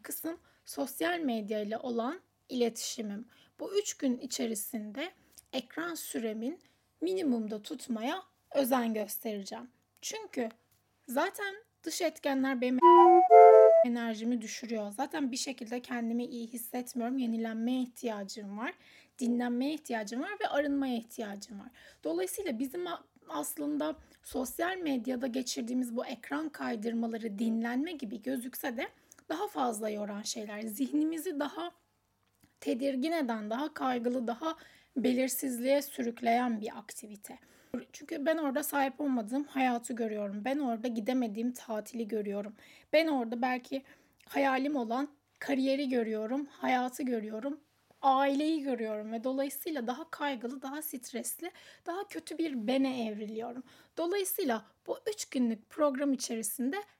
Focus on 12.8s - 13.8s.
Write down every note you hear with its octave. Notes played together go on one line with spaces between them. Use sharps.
F4 B5
G5
F#5
A4 C5 F5
E5